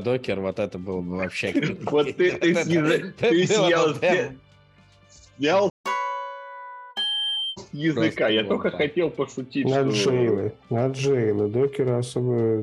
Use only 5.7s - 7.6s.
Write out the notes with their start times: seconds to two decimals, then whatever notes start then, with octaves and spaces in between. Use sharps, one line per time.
5.86 B4 C#5
6.97 G#5 G7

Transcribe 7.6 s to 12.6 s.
с языка. Я только хотел пошутить. На джейлы. На джейлы. Докер особо...